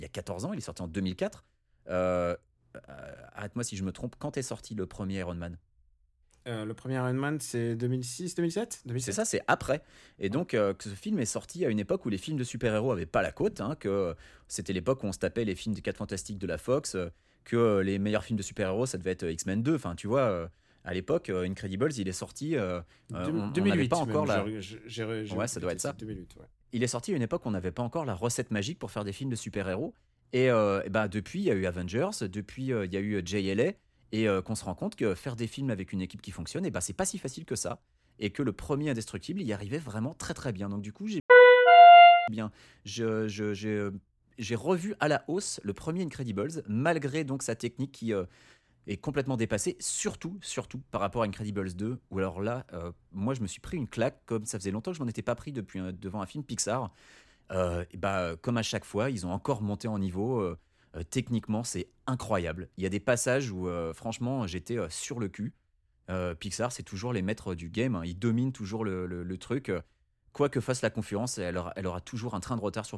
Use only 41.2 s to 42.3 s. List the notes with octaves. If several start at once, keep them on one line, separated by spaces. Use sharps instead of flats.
B4
F5